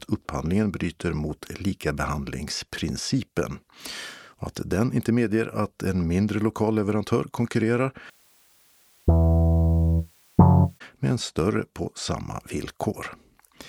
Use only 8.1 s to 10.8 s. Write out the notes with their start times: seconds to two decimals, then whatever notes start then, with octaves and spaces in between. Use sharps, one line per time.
9.08 E2
10.39 F#2 C#3 F3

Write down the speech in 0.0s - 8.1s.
upphandlingen bryter mot likabehandlingsprincipen. Och att den inte medger att en mindre lokal leverantör konkurrerar